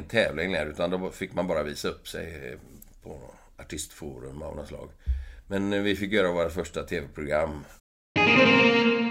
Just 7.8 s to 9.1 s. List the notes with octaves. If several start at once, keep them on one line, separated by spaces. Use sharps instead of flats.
G#4
A#3
C4
A#3